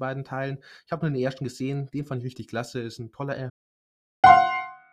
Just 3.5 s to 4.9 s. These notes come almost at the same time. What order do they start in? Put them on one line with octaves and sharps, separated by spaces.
F#5 C6 F5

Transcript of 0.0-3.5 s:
beiden Teilen. Ich habe nur den ersten gesehen, den fand ich richtig klasse, ist ein toller äh,